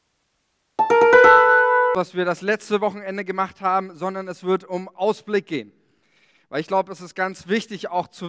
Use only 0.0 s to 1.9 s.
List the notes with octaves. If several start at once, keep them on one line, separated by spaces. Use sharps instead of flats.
A5
A#4
A#4
B4
A4